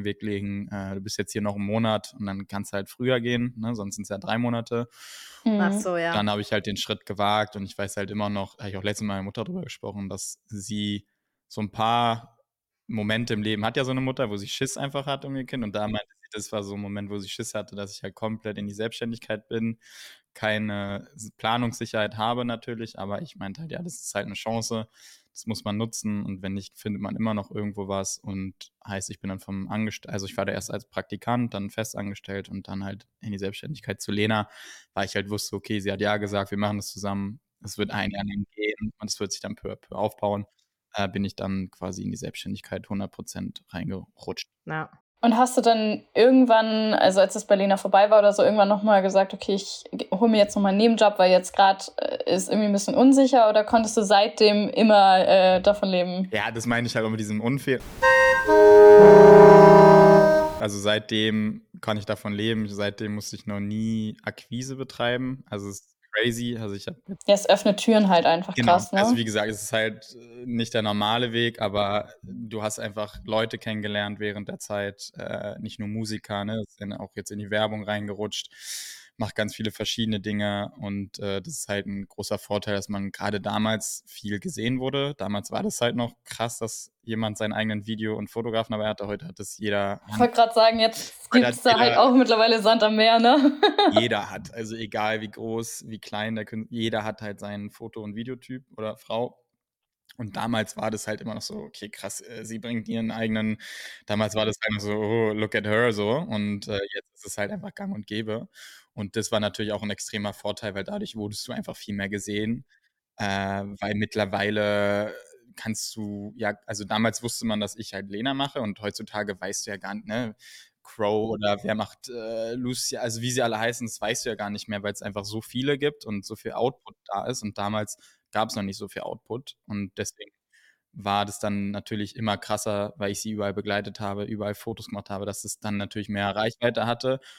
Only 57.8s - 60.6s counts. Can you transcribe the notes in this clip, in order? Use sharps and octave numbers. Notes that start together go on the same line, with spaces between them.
C5 A#5
D#4 G#4
E3 G3